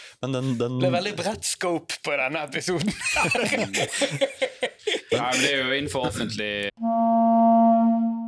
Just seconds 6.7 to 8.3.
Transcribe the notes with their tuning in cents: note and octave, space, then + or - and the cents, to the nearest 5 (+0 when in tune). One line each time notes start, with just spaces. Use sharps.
A#3 -35